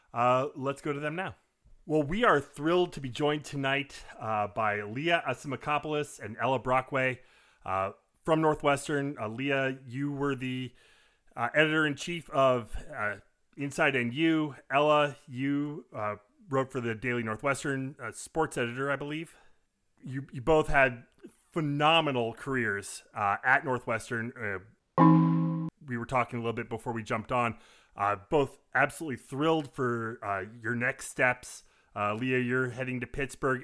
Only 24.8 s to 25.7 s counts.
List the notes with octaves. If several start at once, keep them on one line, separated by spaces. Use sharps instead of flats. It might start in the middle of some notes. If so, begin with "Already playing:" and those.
E3 C4 D#4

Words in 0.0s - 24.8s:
let's go to them now. Well, we are thrilled to be joined tonight uh, by Leah Asimakopoulos and Ella Brockway uh, from Northwestern. Uh, Leah, you were the uh, editor in chief of uh, Inside NU. Ella, you uh, wrote for the Daily Northwestern sports editor, I believe. You, you both had phenomenal careers at Northwestern.